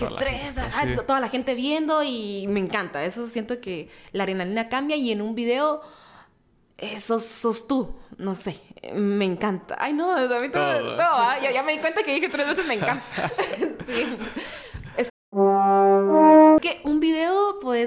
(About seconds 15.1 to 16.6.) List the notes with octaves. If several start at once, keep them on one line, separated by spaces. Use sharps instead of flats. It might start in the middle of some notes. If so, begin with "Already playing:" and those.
G3
D#4